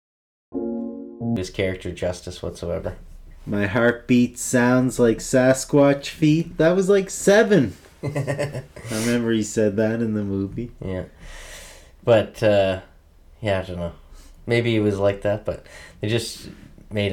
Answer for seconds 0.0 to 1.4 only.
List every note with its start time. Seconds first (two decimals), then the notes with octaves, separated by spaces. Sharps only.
0.52 A#3 C#4 F4
1.20 A#2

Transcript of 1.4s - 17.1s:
his character justice whatsoever. My heartbeat sounds like Sasquatch feet. That was like seven. I remember he said that in the movie. Yeah. But uh yeah, I don't know. Maybe he was like that, but they just made